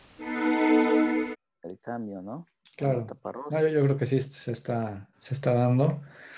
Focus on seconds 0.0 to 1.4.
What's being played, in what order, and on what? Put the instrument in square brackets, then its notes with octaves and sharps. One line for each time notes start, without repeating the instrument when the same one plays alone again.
[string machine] B3 D#4 A4 B4 C7 C#7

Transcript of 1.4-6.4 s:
el cambio, ¿no? Claro. yo, creo que sí se está, se está dando